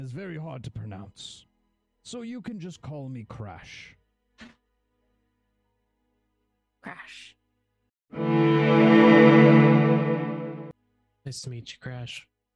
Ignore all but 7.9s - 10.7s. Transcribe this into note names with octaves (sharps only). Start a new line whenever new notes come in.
D3 E3 A3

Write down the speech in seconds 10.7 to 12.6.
Nice to meet you, Crash.